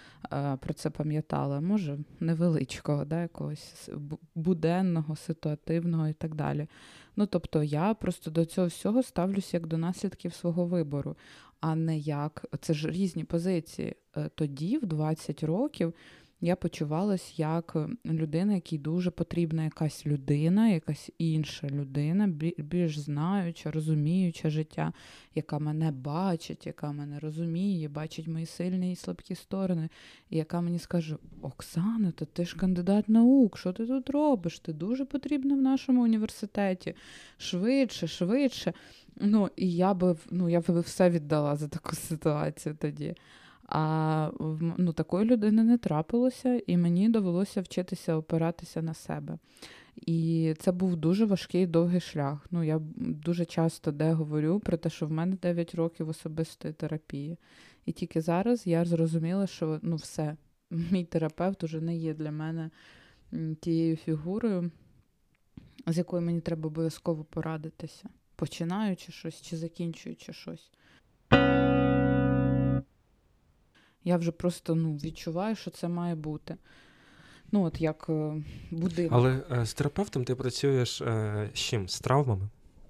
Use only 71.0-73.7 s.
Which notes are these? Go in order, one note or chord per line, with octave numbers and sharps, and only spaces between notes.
C2 B3 C#4